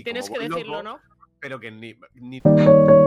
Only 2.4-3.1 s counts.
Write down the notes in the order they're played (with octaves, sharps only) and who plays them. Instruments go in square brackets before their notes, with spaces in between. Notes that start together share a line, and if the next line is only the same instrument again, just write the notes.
[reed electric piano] D#3 G3 A#3 D#4 [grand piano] D5
[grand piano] C#5
C#5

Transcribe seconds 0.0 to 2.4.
tienes como que decirlo, loco, ¿no? Pero que ni, ni